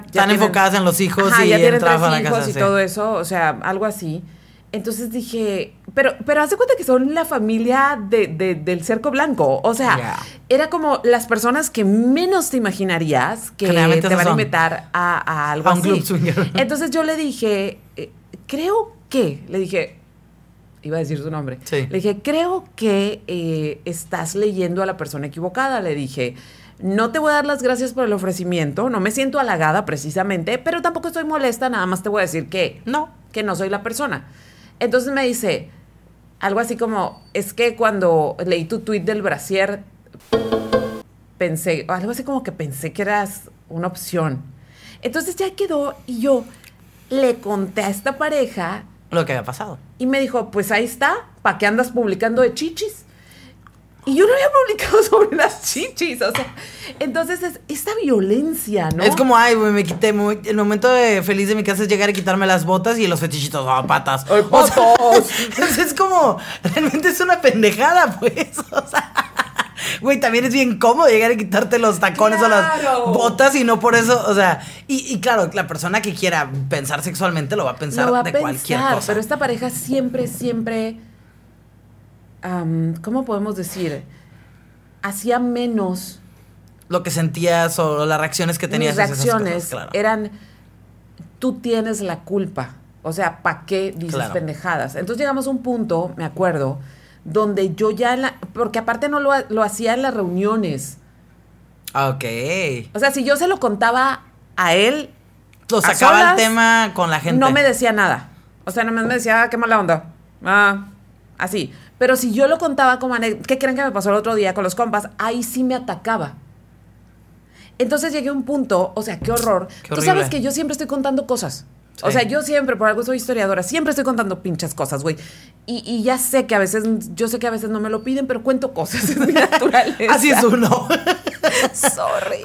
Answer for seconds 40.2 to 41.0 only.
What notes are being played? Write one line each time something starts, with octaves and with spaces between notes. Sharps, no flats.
A2 A#4
A2
A2 C5